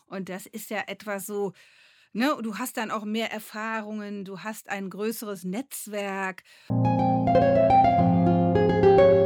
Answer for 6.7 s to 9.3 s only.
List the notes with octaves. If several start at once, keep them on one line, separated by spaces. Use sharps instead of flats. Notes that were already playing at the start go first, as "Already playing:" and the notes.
Already playing: A#2 F3 G#3 C4
G#5
G5
F5
C5
C#5
E5
G5
F5
G#2 F3 C4
F4
G#4
G#4
G4
C#5